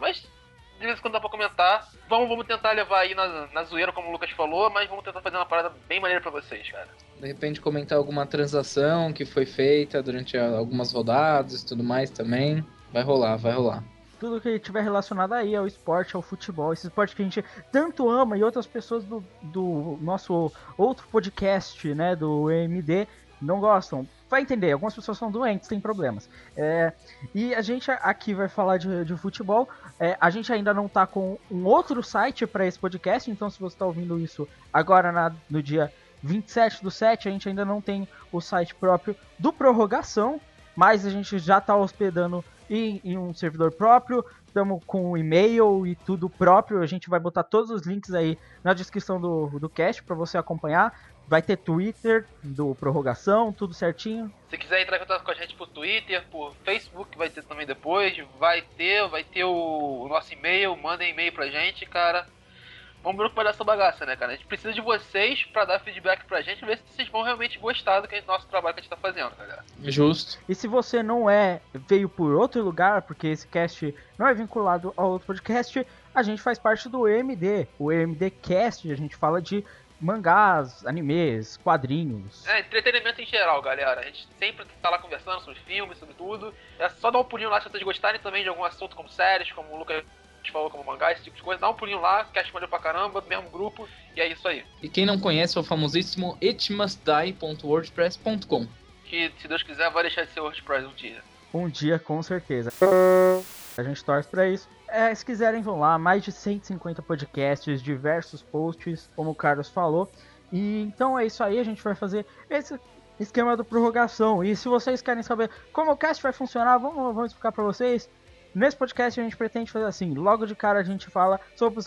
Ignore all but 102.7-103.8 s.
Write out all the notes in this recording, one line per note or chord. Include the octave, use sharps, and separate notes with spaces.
F#3
G3
F#3